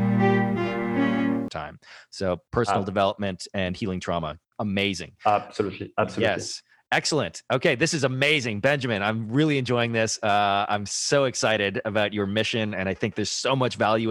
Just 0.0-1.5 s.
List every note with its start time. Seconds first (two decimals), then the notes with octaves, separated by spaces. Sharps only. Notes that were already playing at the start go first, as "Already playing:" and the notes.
Already playing: A#2 G3
0.19 G4
0.57 A#2 G3 F4
0.94 C#4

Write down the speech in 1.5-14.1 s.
time. So personal uh, development and healing trauma amazing. Absolutely absolutely. Yes Excellent. Okay, this is amazing, Benjamin. I'm really enjoying this. Uh, I'm so excited about your mission, and I think there's so much value